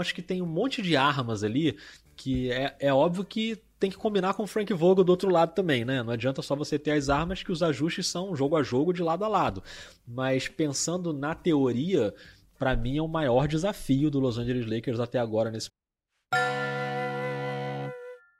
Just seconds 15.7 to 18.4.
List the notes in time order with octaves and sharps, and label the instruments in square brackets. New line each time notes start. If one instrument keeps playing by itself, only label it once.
[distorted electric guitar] C#2 [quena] B4 [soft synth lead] F#5 [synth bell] F6 A6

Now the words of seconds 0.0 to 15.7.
acho que tem um monte de armas ali que é, é óbvio que tem que combinar com o Frank Vogel do outro lado também, né? Não adianta só você ter as armas que os ajustes são jogo a jogo, de lado a lado. Mas pensando na teoria, para mim é o maior desafio do Los Angeles Lakers até agora nesse